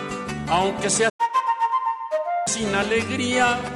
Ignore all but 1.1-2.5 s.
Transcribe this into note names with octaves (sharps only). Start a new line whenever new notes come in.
A#5
C6
A#5
A#5
C6
A#5
D#5
F5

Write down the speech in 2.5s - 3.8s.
sin alegría,